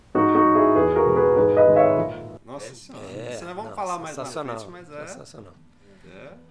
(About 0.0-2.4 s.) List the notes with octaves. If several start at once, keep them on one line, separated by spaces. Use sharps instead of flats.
G#2 D#4 F#4
D#4 F#4
F#3
E4 G#4
E2 G#4 B4
F#4 A#4
B2 G#3
G#4 B4
G#2 G#4 B4
B4 D#5
D#3 G#3
C#5 E5
A#2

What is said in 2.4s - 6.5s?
Nossa senhora. É, Isso nós vamos não, falar mais na sensacional, frente, mas é. Sensacional. é.